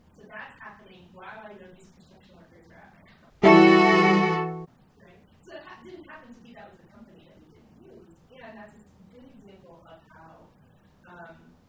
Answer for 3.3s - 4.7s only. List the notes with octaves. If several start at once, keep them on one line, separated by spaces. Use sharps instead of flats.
E3 G3 E4 F#4 A4